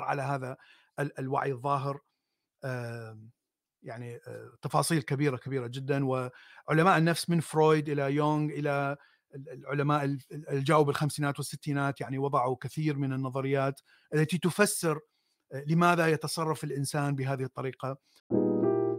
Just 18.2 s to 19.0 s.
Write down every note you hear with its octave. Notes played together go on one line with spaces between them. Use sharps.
A#2 G3 B3 D#4 G#4
A#2 A#3 E4 G4